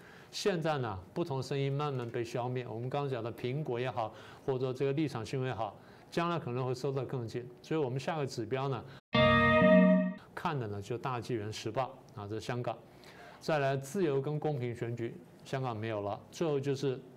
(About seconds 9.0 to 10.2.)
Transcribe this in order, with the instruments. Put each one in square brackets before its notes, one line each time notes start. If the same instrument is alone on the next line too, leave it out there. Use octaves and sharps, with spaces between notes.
[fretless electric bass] F#1 C2 [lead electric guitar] A#3 [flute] D#5
[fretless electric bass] F#3 B3 C4